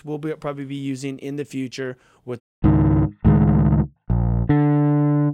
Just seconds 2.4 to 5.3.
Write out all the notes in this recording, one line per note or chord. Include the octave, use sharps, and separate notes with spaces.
C#2 G#2 D#3
C#2 A2 D#3 G#3
A#1
D3